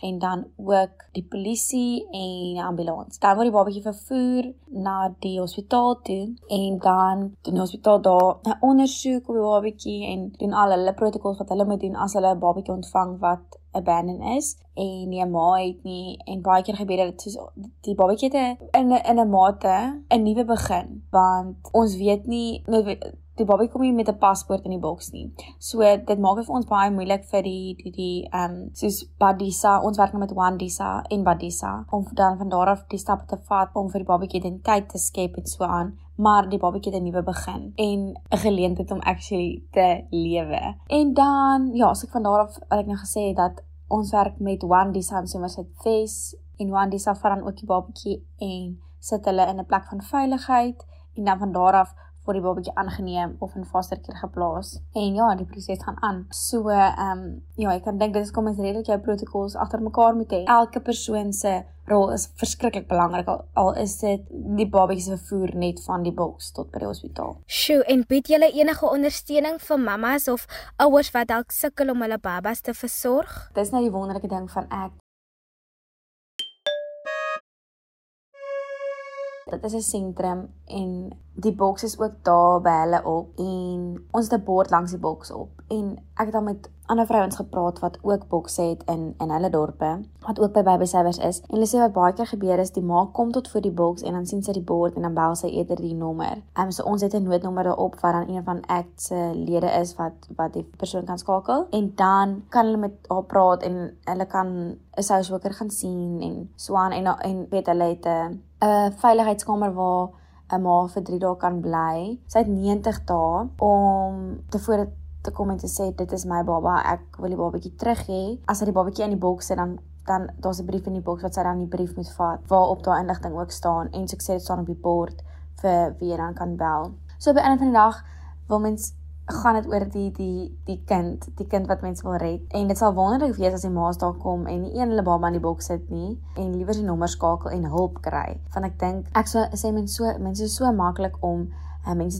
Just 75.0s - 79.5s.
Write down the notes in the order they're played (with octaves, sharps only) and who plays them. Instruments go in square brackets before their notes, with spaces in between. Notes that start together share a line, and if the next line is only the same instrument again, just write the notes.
[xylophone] G7
D5
[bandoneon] C#5 D#5 D#6
[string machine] C#5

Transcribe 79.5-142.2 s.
Dit is 'n sentrum en die boks is ook daar by hulle op en ons het 'n bord langs die boks op en ek het dan met ander vrouens gepraat wat ook bokse het in in hulle dorpe wat ook by baby savers is en hulle sê wat baie keer gebeur is die ma kom tot voor die boks en dan sien sy die bord en dan bel sy eerder die nommer. Ehm um, so ons het 'n noodnommer daarop wat dan een van ACT se lede is wat wat die persoon kan skakel en dan kan hulle met haar praat en hulle kan 'n sousoker gaan sien en so aan en en weet hulle het 'n 'n veiligheidskamer waar 'n ma vir 3 dae kan bly. Sy het 90 dae om te voor te kom en te sê dit is my baba, ek wil die babatjie terug hê. As hy die babatjie in die boks sit dan dan daar's 'n brief in die boks wat sy dan die brief moet vat waarop daai inligting ook staan en so ek sê dit staan op die bord vir wie jy dan kan bel. So by einde van die dag wil mens gaan dit oor die die die kind, die kind wat mens wil red. En dit sal wonderlik wees as die ma's daar kom en nie een hulle baba in die boks sit nie en liewer sy nommer skakel en hulp kry. Want ek dink ek sou sê mens so mense is so maklik om uh, mense